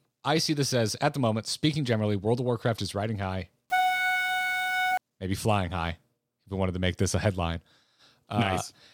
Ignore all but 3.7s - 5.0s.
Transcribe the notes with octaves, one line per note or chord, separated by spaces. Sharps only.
F#5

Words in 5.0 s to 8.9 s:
maybe flying high. If we wanted to make this a headline, Uh, nice.